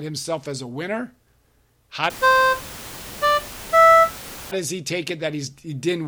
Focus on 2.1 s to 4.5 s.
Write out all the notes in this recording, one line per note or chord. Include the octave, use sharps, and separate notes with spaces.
C5
D5
E5